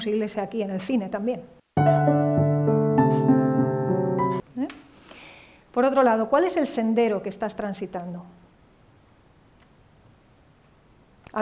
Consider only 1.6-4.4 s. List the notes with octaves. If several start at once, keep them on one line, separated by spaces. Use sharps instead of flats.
D3 F#5
E5
F#5
D4
D3
A3
C3 A5
C4
C3
F#3
B5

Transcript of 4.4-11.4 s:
¿eh? Por otro lado, ¿cuál es el sendero que estás transitando? A